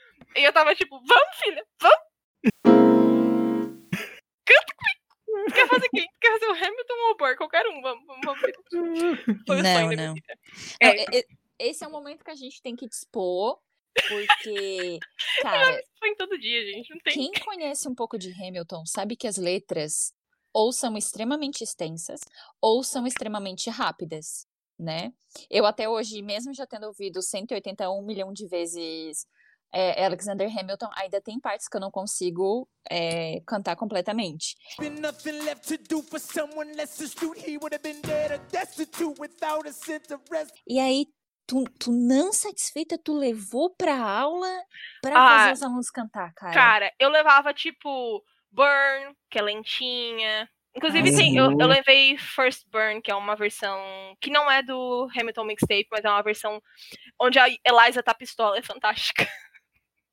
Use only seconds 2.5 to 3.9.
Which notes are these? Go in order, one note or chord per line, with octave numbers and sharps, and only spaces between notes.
C#3 G#3 A#3 C4 E4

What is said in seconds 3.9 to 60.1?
Canta comigo. Quer fazer quem? Quer fazer o Hamilton ou o Burr? Qualquer um, vamos, vamos, Foi não, sonho não. É. Não, esse é o momento que a gente tem que dispor, porque, cara... Foi todo dia, gente, não tem... Quem conhece um pouco de Hamilton sabe que as letras ou são extremamente extensas ou são extremamente rápidas né? Eu até hoje, mesmo já tendo ouvido 181 milhão de vezes é, Alexander Hamilton, ainda tem partes que eu não consigo é, cantar completamente. E aí, tu, tu não satisfeita, tu levou pra aula pra ah, fazer os alunos cantar, cara? Cara, eu levava tipo Burn, que é lentinha, Inclusive, sim, eu, eu Uhum. levei First Burn, que é uma versão que não é do Hamilton Mixtape, mas é uma versão onde a Eliza tá pistola, é fantástica.